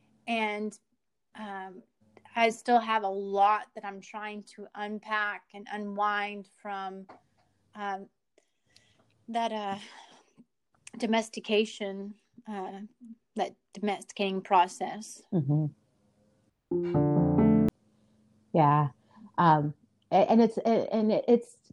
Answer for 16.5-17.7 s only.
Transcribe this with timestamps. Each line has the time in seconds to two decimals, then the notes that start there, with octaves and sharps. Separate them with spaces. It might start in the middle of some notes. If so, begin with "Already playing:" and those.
16.71 F3
16.94 D3
17.16 F2
17.38 A3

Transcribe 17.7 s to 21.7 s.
Yeah, um, and it's and it's